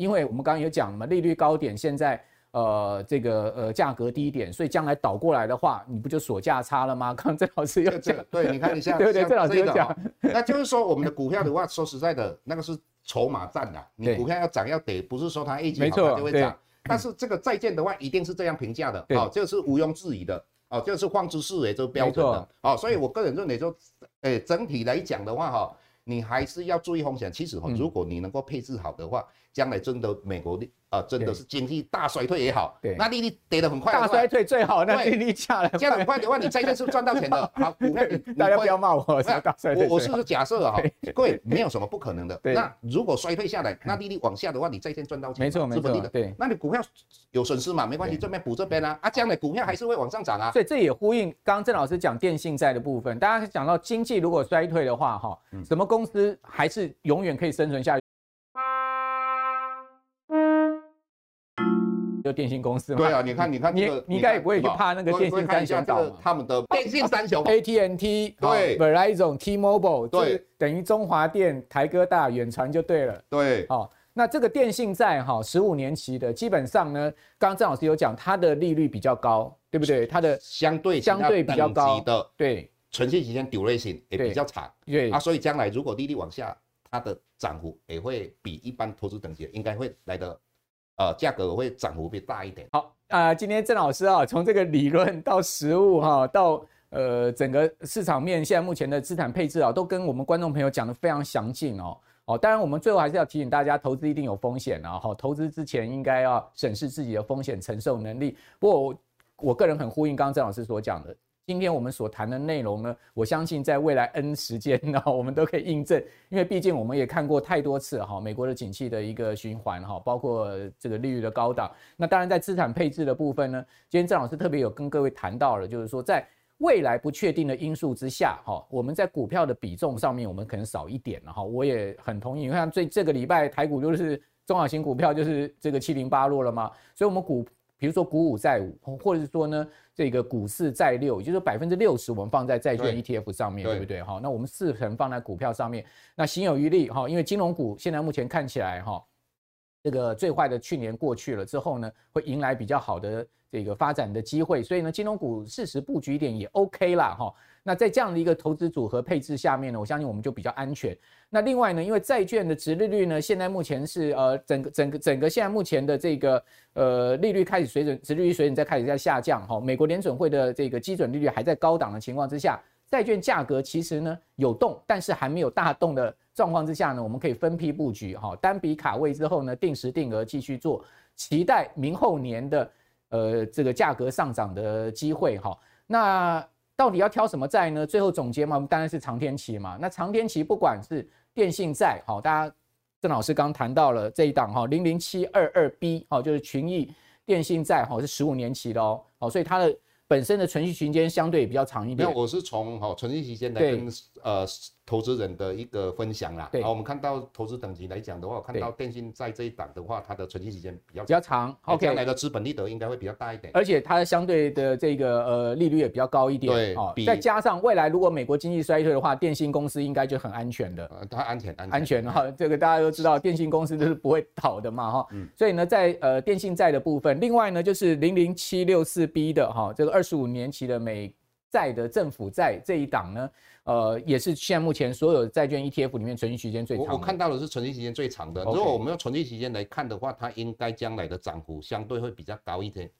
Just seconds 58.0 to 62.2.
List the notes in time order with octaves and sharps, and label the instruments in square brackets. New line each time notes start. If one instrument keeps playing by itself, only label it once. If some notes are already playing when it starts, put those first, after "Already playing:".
[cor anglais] C4
[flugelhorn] D#4
[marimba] F#3 A3 C#4 E4 F4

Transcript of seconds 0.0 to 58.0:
因为我们刚刚有讲了嘛，利率高点，现在呃这个呃价格低点，所以将来倒过来的话，你不就锁价差了吗？刚刚郑老师又讲，对，你看一下，对对，郑老师有讲，那就是说我们的股票的话，说实在的，那个是筹码战的，你股票要涨要跌，不是说它一级好它就会涨，但是这个债券的话，一定是这样评价的，哦，这个是毋庸置疑的，哦，这个是放之四维这个标准的，哦，所以我个人认为说，诶，整体来讲的话，哈。你还是要注意风险。其实哈，如果你能够配置好的话，将来真的美国的啊，真的是经济大衰退也好，对，那利率跌得很快，大衰退最好，那利率降了，降很快的话，你债券是赚到钱的。好，股票大家不要骂我，我我是假设哈，各位没有什么不可能的。那如果衰退下来，那利率往下的话，你债券赚到钱，没错没错，对，那你股票有损失嘛？没关系，这边补这边啊，啊，将来股票还是会往上涨啊。所以这也呼应刚刚郑老师讲电信债的部分，大家讲到经济如果衰退的话，哈，什么公司还是永远可以生存下来？